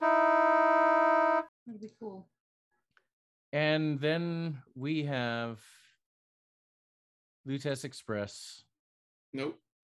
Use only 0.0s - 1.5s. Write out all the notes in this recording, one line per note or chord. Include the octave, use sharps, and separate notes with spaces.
D#4 E4